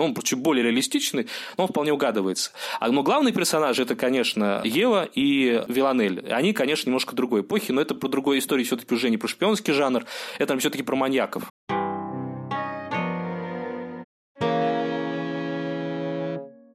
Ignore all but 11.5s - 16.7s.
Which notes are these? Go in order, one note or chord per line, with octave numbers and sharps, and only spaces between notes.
G2 E3 C4
C3
C#4 D#4 D#5
F3 B3 D4 A#4 C#5 D#5
C#3 E3 A#3 C#4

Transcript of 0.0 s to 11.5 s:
Ну, он чуть более реалистичный, но он вполне угадывается. А, но главный персонаж это, конечно, Ева и Виланель. Они, конечно, немножко другой эпохи, но это про другую историю все-таки уже не про шпионский жанр, это все-таки про маньяков.